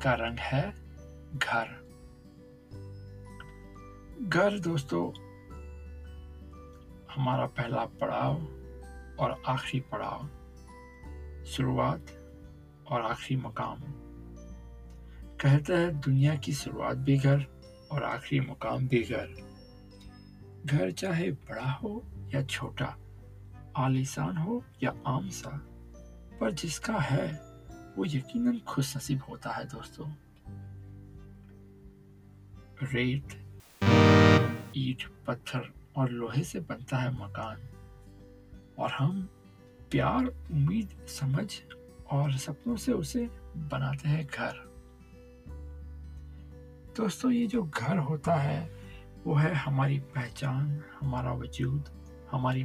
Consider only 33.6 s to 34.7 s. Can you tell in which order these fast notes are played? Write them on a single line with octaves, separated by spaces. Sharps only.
G2 A#2 D#3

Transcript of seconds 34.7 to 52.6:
ईट, पत्थर और लोहे से बनता है मकान। और हम प्यार, उम्मीद, समझ और सपनों से उसे बनाते हैं घर। दोस्तों, ये जो घर होता है, वो है हमारी पहचान, हमारा वजूद, हमारी